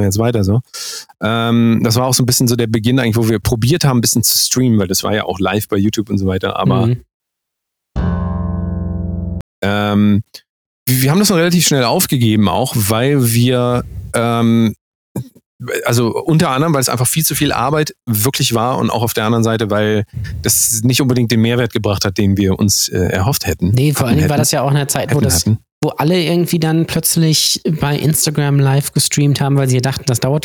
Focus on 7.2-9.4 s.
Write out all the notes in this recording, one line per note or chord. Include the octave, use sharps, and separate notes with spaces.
C2 F2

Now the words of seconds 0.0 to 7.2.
wir jetzt weiter so. Ähm, das war auch so ein bisschen so der Beginn eigentlich, wo wir probiert haben, ein bisschen zu streamen, weil das war ja auch live bei YouTube und so weiter, aber mhm.